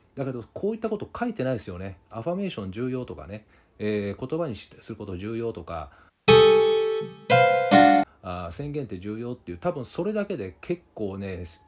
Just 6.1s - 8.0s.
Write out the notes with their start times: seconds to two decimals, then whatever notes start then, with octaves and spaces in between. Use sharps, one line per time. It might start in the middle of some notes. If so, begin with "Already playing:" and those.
6.28 G4 A4 G#5 C#6 D#6
7.30 B4 C5 F5
7.72 D4 F4 F#4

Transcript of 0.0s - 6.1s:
だけどこういったこと書いてないですよね。アファメーション重要とかね、えー、言葉にすること重要とか